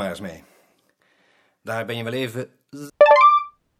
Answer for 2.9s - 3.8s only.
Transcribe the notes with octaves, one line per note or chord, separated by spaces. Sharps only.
D5
A5
D5
C6
D6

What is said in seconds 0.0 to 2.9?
maar eens mee. Daar ben je wel even